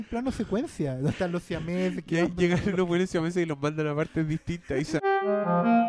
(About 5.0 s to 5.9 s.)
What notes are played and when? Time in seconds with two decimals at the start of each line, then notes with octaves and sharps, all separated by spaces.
5.03 G4
5.24 G#3
5.45 F3
5.63 A#3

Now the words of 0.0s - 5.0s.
un plano secuencia. Donde están los siameses Y que llegan unos buenos a veces y los mandan a partes distintas y se